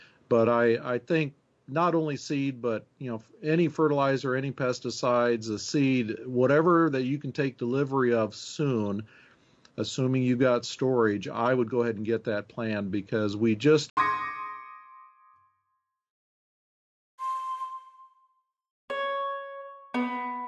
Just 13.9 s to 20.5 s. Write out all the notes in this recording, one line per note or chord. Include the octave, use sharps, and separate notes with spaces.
C6 D6 D#6 G#6 A#6 C#7
C6
C#5
B3